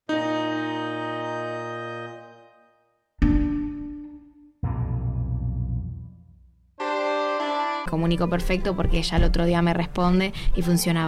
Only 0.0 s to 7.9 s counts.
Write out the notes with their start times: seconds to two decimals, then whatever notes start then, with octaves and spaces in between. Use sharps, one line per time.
0.09 A#2 D#4 D#5 G6
3.22 D4
4.63 B1 F2 A#2 E3
6.80 D4 G4 C5
7.38 D4 E4 D5